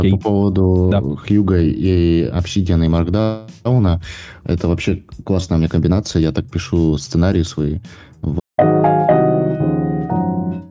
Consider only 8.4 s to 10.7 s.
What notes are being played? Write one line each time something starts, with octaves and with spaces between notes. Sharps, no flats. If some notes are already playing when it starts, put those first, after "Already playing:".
G#1 G#2 D#3 F#3 D#5 F#5
F5 G#5
C2 C3 D#3 F#3 D#5 F#5
D#2 C#3 F3
G#1 F#2 F3 F#5 A#5